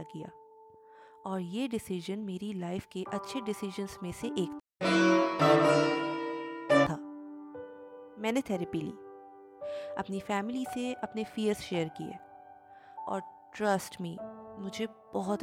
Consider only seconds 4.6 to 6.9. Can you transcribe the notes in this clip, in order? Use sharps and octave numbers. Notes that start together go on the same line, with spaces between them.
F#3 A#3 E4
D3 E4 E5
E4 A#4
C#3 D5